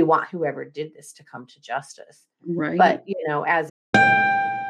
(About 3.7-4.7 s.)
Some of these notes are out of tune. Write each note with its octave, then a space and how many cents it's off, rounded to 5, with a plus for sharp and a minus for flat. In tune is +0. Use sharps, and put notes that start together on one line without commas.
G5 +15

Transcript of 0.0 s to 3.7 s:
want whoever did this to come to justice. Right. But, you know, as